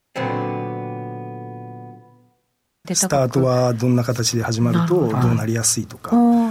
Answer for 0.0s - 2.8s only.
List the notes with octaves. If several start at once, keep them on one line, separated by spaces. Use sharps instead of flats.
A#2 D3 F#3 B3 C4